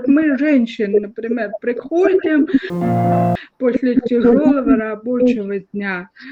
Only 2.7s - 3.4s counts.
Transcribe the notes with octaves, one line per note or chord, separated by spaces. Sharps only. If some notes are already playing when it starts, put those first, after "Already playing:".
Already playing: F3
A#2 F5
F5
F3
E5